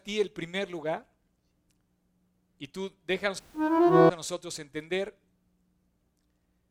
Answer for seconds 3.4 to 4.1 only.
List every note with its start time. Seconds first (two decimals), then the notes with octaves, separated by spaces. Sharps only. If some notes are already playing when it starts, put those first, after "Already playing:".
3.57 D#4
3.67 E4
3.78 F4
3.88 E3 F#4